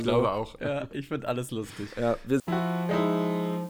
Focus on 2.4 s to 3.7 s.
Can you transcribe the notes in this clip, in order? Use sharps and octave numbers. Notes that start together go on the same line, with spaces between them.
F3 E4 F#4
G#3 D#4 E4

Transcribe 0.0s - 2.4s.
Also, glaube auch. ja, ich finde alles lustig. Ja, wir